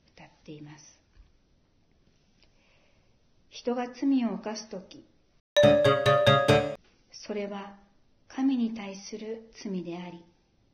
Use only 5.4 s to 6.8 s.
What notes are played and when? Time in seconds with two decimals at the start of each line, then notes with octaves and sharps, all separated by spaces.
5.57 D5
5.63 D2 D3 C#5
5.85 C#3 C#5
6.06 C#3 D5
6.27 C#3 C#5
6.48 D2 D3 C#5